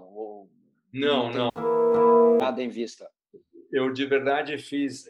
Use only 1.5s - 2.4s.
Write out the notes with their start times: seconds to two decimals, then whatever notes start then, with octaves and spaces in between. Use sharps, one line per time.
1.56 E3 A#3 E4 G#4
1.92 E3 A#3 E4 G#4